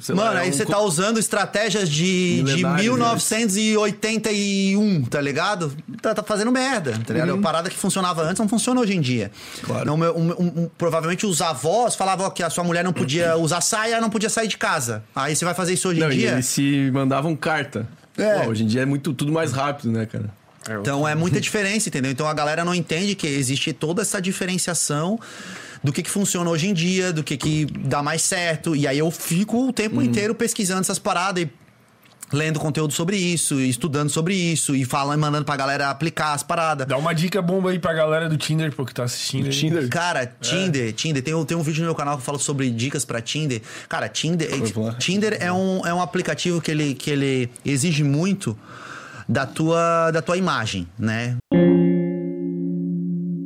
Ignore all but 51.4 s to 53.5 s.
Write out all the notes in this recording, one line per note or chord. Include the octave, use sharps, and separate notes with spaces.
F3 C#4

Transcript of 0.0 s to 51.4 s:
Sei lá, Mano, é aí um você co- tá usando estratégias de, de Milenares, 1981, tá ligado? Tá, tá fazendo merda, tá ligado? Uhum. É parada que funcionava antes não funciona hoje em dia. Claro. Não, um- um- um- provavelmente os avós falavam que a sua mulher não podia usar saia, não podia sair de casa. Aí você vai fazer isso hoje Não, em e dia. eles se mandavam carta. É. Pô, hoje em dia é muito, tudo mais rápido, né, cara? Então é muita diferença, entendeu? Então a galera não entende que existe toda essa diferenciação do que, que funciona hoje em dia, do que, que dá mais certo. E aí eu fico o tempo inteiro pesquisando essas paradas e lendo conteúdo sobre isso, estudando sobre isso, e falando, mandando pra galera aplicar as paradas. Dá uma dica bomba aí pra galera do Tinder, pô, que tá assistindo. Tinder. Cara, Tinder, Tinder, tem, um- tem um vídeo no meu canal que eu falo sobre dicas pra Tinder. Cara, Tinder. Tinder é um, é um aplicativo que ele, que ele exige muito da tua, da tua imagem, né?